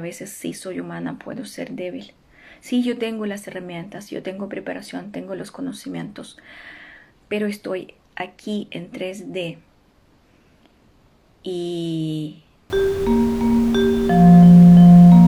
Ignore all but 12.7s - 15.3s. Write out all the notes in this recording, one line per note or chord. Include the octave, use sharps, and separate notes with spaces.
G4
A#3
A#3
G4
F3
F3
F3
A#3